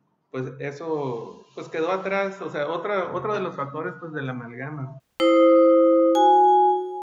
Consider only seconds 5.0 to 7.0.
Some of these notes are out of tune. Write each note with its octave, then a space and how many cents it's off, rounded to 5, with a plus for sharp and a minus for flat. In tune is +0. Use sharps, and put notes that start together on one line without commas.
E4 +0 C5 +0 D#6 +0
F#4 -15 G#5 +0